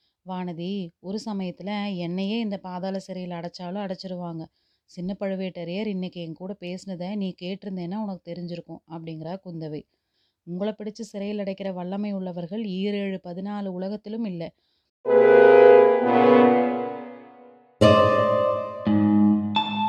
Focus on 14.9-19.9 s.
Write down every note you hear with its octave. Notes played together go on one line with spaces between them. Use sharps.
C3 A#3 G#4 B4
A#2 C#3 B3
C5 D5 D#5
G#2
A5